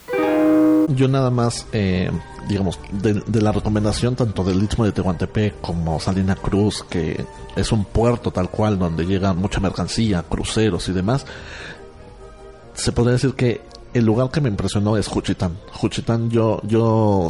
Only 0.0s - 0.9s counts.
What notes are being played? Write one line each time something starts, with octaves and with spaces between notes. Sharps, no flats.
D#4 F4 G4 G#4 B4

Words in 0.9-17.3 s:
yo nada más, eh, digamos, de, de la recomendación tanto del Istmo de Tehuantepec como Salina Cruz, que es un puerto tal cual donde llega mucha mercancía, cruceros y demás, se podría decir que el lugar que me impresionó es Juchitán. Juchitán yo, yo